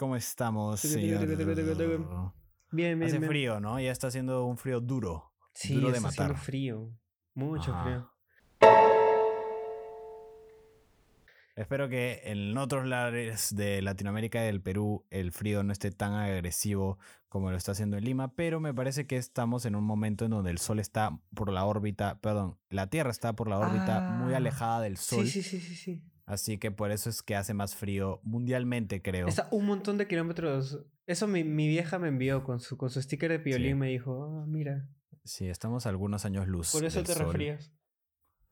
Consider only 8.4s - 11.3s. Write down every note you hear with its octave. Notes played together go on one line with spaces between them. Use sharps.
A4 C#5 E5 F5 A5 A#5